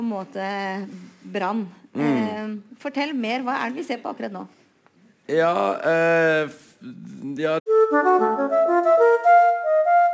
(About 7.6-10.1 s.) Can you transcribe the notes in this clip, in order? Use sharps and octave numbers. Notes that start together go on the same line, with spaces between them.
A4
D4
F#4
A3
C#4
E5
F4
E5
A#4
F5
D#5
F5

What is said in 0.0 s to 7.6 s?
en måte brann. Mm. Fortell mer. Hva er det vi ser på akkurat nå? Ja, eh, ja,